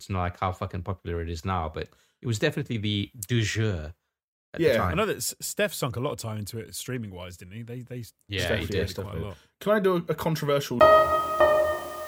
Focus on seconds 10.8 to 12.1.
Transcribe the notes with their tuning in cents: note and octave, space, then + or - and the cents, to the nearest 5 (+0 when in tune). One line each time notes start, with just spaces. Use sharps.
D#5 +15
D#5 -30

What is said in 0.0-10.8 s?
to know like how fucking popular it is now, but it was definitely the du jour at Yeah, the I know that Steph sunk a lot of time into it streaming wise, didn't he? They they Yeah, Steph, he did. Steph quite a lot. Can I do a controversial,